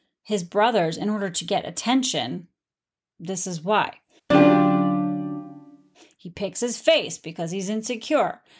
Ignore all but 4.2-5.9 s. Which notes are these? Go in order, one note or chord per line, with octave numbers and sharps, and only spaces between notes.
D3 F#3 C#4 D4 F4 G4 D5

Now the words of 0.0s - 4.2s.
his brothers in order to get attention, this is why.